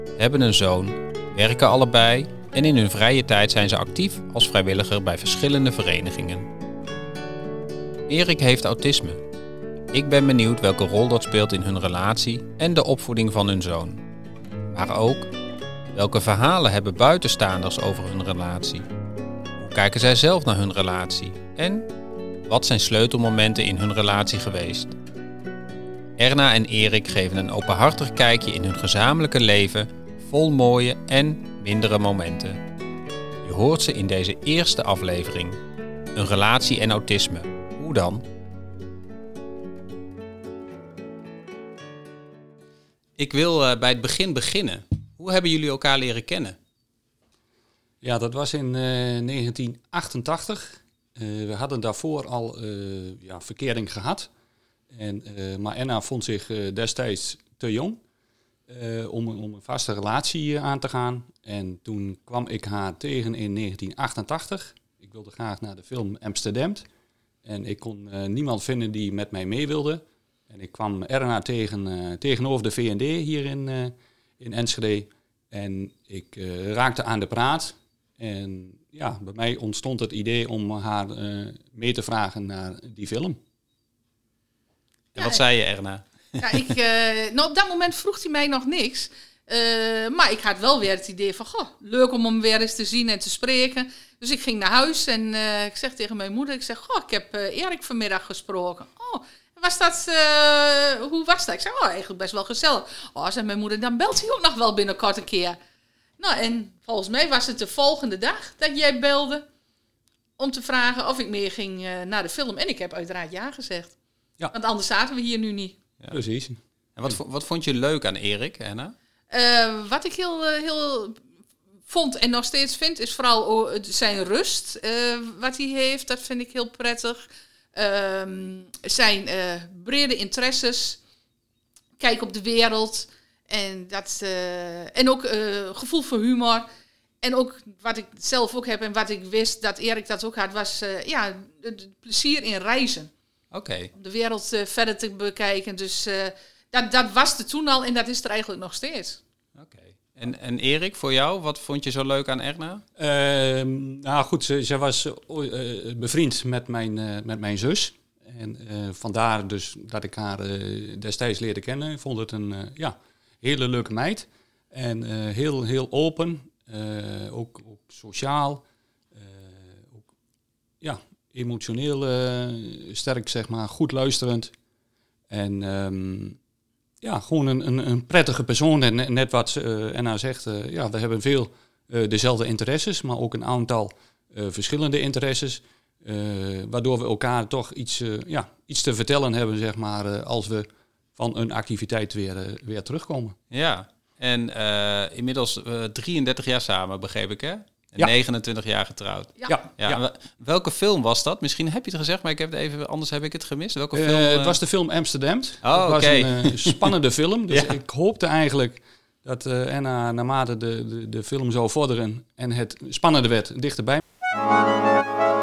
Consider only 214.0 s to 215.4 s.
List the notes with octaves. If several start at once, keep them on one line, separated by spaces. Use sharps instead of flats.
F#5
A2 G#3 C#4 E5
F#5
B5
A5
F#5
A2 G#3 C#4 G#5
E5